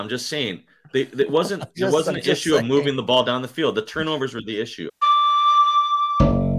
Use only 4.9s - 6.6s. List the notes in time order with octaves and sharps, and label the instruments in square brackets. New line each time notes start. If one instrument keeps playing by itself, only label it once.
[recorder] D6
[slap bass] F#1